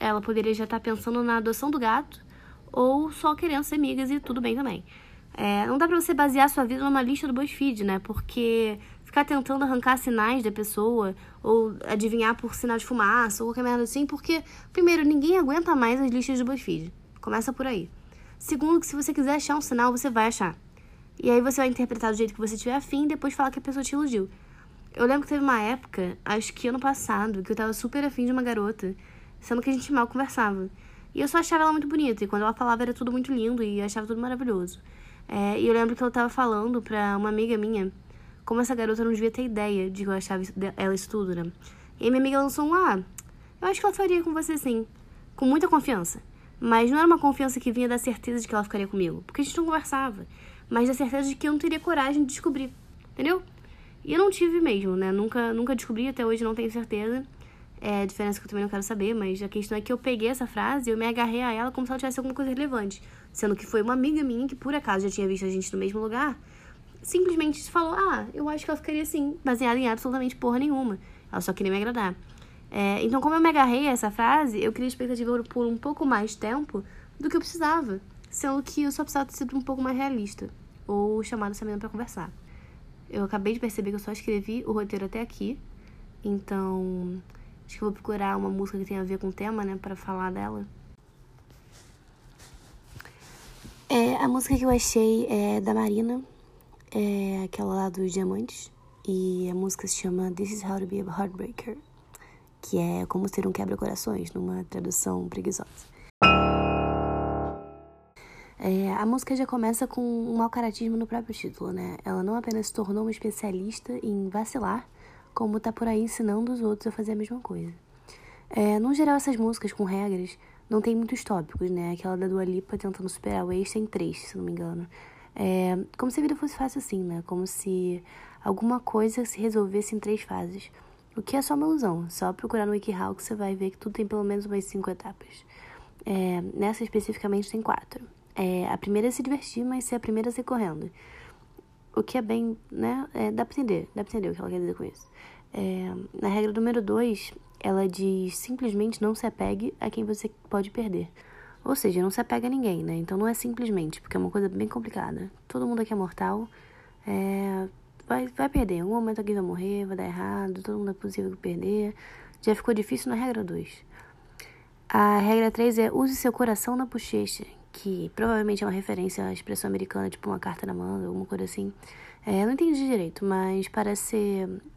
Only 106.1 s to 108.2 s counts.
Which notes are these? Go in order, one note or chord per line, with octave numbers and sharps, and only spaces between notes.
D1 E6 D#7 F7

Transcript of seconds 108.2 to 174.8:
É, a música já começa com um mau caratismo no próprio título, né? Ela não apenas se tornou uma especialista em vacilar, como tá por aí ensinando os outros a fazer a mesma coisa. É, no geral, essas músicas com regras não tem muitos tópicos, né? Aquela da Dua Lipa tentando superar o ex tem três, se não me engano. É, como se a vida fosse fácil assim, né? Como se alguma coisa se resolvesse em três fases. O que é só uma ilusão. Só procurar no WikiHow que você vai ver que tudo tem pelo menos umas cinco etapas. É, nessa especificamente tem quatro. É, a primeira é se divertir, mas ser a primeira a ser correndo. O que é bem, né? É, dá pra entender, dá pra entender o que ela quer dizer com isso. É, na regra número dois, ela diz simplesmente não se apegue a quem você pode perder. Ou seja, não se apega a ninguém, né? Então não é simplesmente, porque é uma coisa bem complicada. Todo mundo aqui é mortal. É, vai, vai perder. Em algum momento alguém vai morrer, vai dar errado, todo mundo é possível perder. Já ficou difícil na regra 2. A regra 3 é use seu coração na bochecha, que provavelmente é uma referência à expressão americana, tipo uma carta na manga, alguma coisa assim. É, não entendi direito, mas parece ser